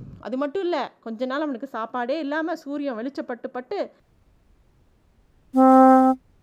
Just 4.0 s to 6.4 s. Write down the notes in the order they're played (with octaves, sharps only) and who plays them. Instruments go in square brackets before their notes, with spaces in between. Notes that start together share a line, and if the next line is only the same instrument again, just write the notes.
[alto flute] C4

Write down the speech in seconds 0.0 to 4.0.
அது மட்டும் இல்லை கொஞ்ச நாள் அவனுக்கு சாப்பாடே இல்லாமல் சூரியன் வெளிச்சப்பட்டு பட்டு